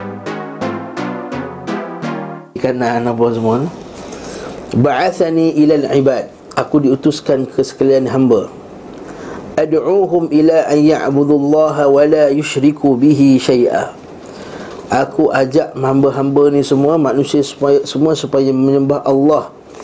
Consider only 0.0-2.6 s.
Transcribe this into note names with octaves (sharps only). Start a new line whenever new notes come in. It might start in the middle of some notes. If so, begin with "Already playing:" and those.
Already playing: G#2 G3 B3
D#3 G#3 C#4 F#4
G#2 E3 A3 C4 F4
B2 F#3 B3 D4 F4
F2 C#3 F#3 B3
F3 G#3 B3 E4 G4
D#3 G3 A#3 C#4 F4